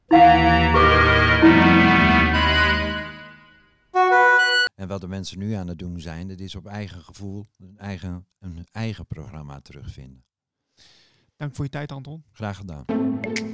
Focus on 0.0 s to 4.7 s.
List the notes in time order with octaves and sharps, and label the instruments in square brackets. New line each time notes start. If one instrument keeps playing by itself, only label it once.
[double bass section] D#2 [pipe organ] E3 A#5 [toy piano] E4 F5 F#5
[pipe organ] A2 A#4 D#5 [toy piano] G4 B4 D6
[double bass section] F2 C3 [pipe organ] G3 A3 B3 [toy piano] E4
[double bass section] D#2
[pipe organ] G#3 B5 F#6
[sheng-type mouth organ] F#4
B4
F#6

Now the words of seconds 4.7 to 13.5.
En wat de mensen nu aan het doen zijn, dat is op eigen gevoel een eigen, een eigen programma terugvinden. Dank voor je tijd, Anton. Graag gedaan.